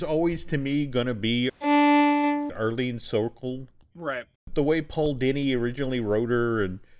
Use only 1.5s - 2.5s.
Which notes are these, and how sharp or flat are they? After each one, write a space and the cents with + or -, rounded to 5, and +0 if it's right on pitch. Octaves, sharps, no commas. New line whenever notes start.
D4 -10